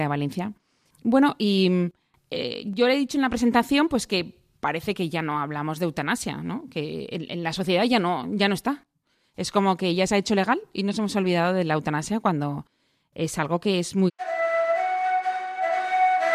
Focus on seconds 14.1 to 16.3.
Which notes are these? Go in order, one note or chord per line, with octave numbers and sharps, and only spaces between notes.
F#5
E5
F#5
F#5
E5
F#5
E5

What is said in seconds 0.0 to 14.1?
de Valencia. Bueno, y eh, yo le he dicho en la presentación pues que parece que ya no hablamos de eutanasia, ¿no? Que en, en, la sociedad ya no, ya no está. Es como que ya se ha hecho legal y nos hemos olvidado de la eutanasia cuando es algo que es muy